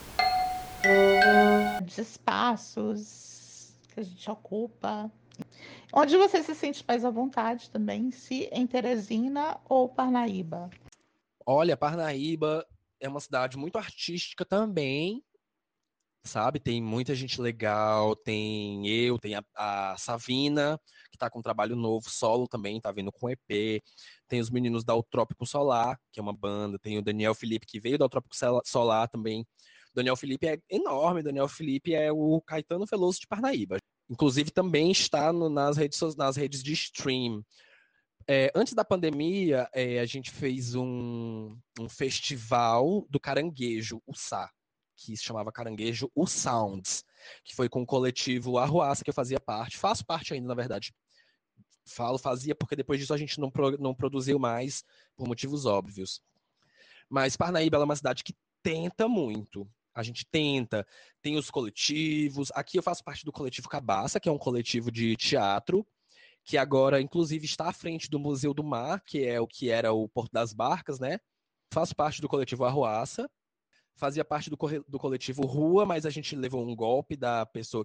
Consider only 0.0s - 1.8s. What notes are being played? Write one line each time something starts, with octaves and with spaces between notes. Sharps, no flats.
F#5
G3 F#5 B6
G#3 G6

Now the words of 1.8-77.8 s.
de espaços que a gente ocupa? Onde você se sente mais à vontade também, se em Teresina ou Parnaíba? Olha, Parnaíba é uma cidade muito artística também, sabe? Tem muita gente legal, tem eu, tem a, a Savina, que tá com um trabalho novo, solo também, tá vindo com EP. Tem os meninos da Utrópico Solar, que é uma banda, tem o Daniel Felipe, que veio da Utrópico Solar também. Daniel Felipe é enorme, Daniel Felipe é o Caetano Veloso de Parnaíba. Inclusive também está no, nas, redes, nas redes de stream. É, antes da pandemia, é, a gente fez um, um festival do caranguejo, o Sá, que se chamava Caranguejo O Sounds, que foi com o coletivo Arruaça, que eu fazia parte, faço parte ainda, na verdade. Falo, fazia, porque depois disso a gente não, pro, não produziu mais, por motivos óbvios. Mas Parnaíba é uma cidade que tenta muito. A gente tenta, tem os coletivos. Aqui eu faço parte do coletivo Cabaça, que é um coletivo de teatro, que agora, inclusive, está à frente do Museu do Mar, que é o que era o Porto das Barcas, né? Faço parte do coletivo Arruaça. Fazia parte do, do coletivo Rua, mas a gente levou um golpe da pessoa